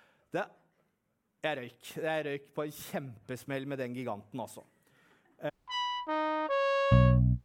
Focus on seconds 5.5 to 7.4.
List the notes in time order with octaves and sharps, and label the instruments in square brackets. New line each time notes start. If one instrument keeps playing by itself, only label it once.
[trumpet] B5
D#4
C#5
[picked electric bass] B1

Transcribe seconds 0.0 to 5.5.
Det, jeg røyk. Jeg røyk på en kjempesmell med den giganten, altså.